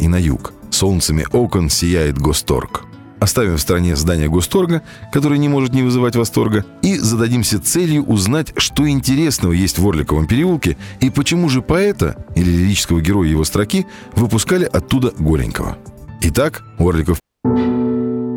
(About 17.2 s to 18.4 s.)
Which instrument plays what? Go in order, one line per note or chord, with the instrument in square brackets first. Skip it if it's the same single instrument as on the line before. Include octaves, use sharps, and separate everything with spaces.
[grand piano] B2 A4